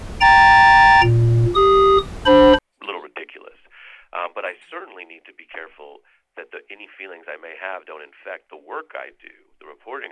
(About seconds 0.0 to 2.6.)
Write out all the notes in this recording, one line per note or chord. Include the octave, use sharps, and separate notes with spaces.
G5 A#5 A6
A#2
G4 D#6
D4 C5 B5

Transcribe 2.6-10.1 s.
a little ridiculous. Um, but I certainly need to be careful that the, any feelings I may have don't infect the work I do, the reporting